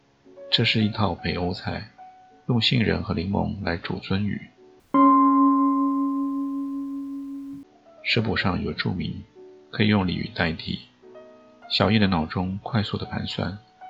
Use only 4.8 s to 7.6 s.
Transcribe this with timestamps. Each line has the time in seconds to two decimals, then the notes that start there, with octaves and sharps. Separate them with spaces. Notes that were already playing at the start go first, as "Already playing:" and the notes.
4.94 C#4 C6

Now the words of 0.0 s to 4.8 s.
这是一套北欧菜，用杏仁和柠檬来煮鳟鱼。